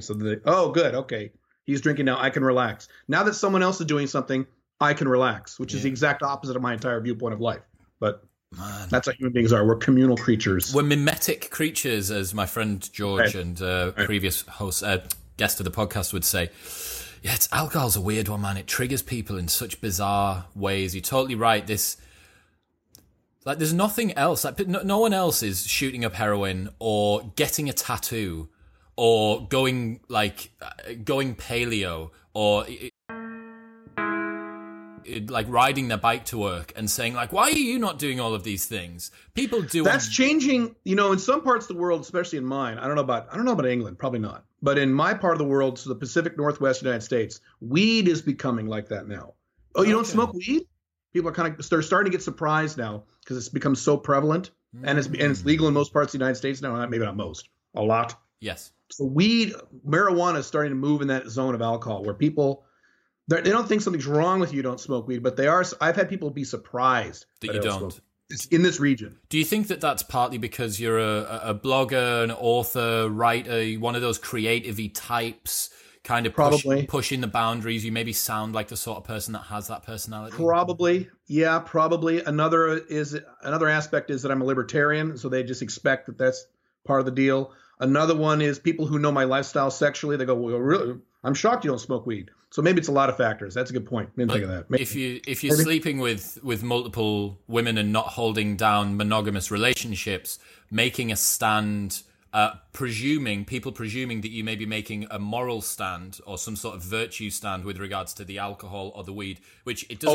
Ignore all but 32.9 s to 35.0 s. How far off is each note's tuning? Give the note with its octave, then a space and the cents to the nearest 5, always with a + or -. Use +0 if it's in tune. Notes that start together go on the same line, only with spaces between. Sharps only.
A3 +45 D#5 +0
G#3 +0 E4 +0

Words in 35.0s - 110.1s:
like riding their bike to work and saying like, why are you not doing all of these things? People do. That's changing, you know, in some parts of the world, especially in mine. I don't know about I don't know about England, probably not. But in my part of the world, so the Pacific Northwest United States, weed is becoming like that now. Oh, you don't smoke weed? People are kind of they're starting to get surprised now because it's become so prevalent and it's and it's legal in most parts of the United States now. Maybe not most, a lot. yes. So weed, marijuana is starting to move in that zone of alcohol where people they're- don't think something's wrong with you. Don't smoke weed, but they are. I've had people be surprised That I you smoke don't. in this region. Do you think that that's partly because you're a, a blogger, an author, writer, one of those creative types, kind of push, Probably. pushing the boundaries? You maybe sound like the sort of person that has that personality. Probably, yeah, probably. Another is another aspect is that I'm a libertarian, so they just expect that that's part of the deal. Another one is people who know my lifestyle sexually. They go, "Well, really? I'm shocked you don't smoke weed." So maybe it's a lot of factors. That's a good point. Didn't think of that. Maybe. If you if you're Maybe. sleeping with with multiple women and not holding down monogamous relationships, making a stand, uh, presuming people presuming that you may be making a moral stand or some sort of virtue stand with regards to the alcohol or the weed, which it doesn't.